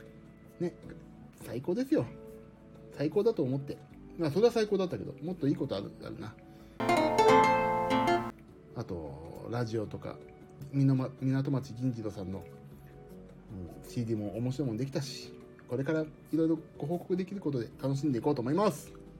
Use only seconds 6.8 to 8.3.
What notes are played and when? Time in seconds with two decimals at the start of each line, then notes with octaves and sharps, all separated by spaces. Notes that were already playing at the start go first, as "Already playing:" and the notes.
Already playing: A#2 A3 C4
6.89 F4
6.97 D#4
7.18 A4
7.28 A#2 F3 A3 C4 C5
7.44 C5
7.90 A#2 A3 C4
8.07 F4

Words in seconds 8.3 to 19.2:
あと、ラジオとか、港町銀次郎さんの、うん、CD も面白いもんできたし、これからいろいろご報告できることで楽しんでいこうと思います。